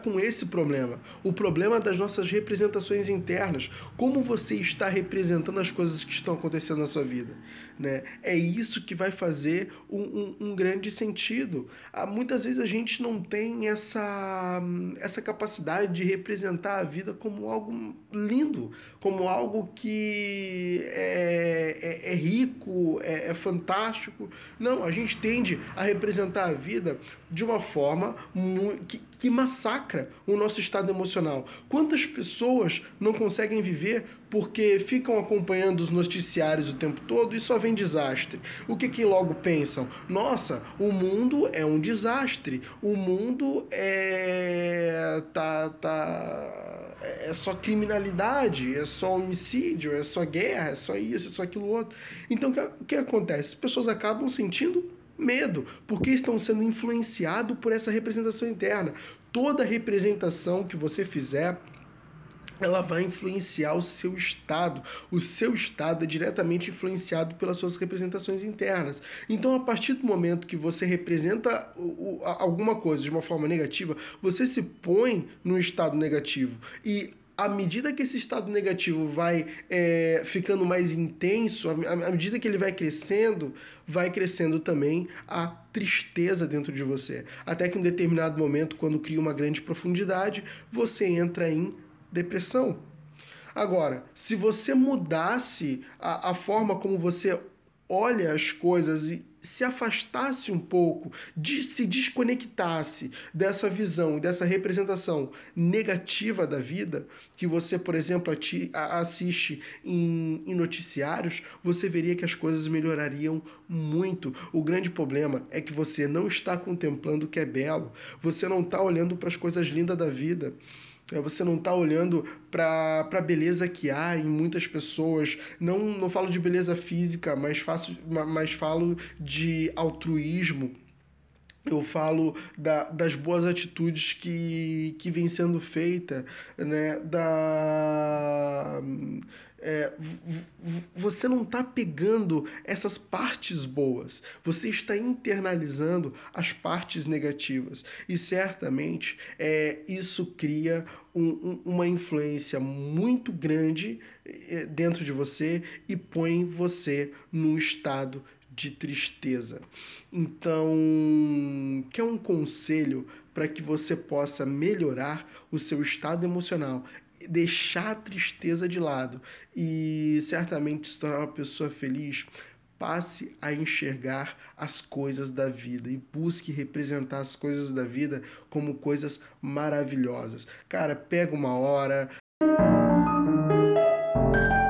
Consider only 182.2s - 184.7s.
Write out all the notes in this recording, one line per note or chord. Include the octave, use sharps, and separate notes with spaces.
D#4
A#1
D4
D#6
D#3
G#4
E5
F1
G6
G5